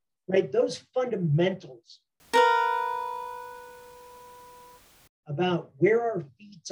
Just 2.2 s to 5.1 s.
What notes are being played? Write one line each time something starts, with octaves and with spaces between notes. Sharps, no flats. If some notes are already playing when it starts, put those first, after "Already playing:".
A#4 B4 F5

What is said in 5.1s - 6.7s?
about where our feet